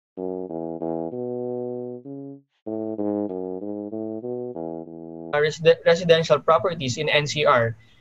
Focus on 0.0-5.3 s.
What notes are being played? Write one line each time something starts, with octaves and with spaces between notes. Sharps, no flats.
F#2
E2
E2
B2
C#3
A2
G#2
F#2
G#2
A2
B2
E2
E2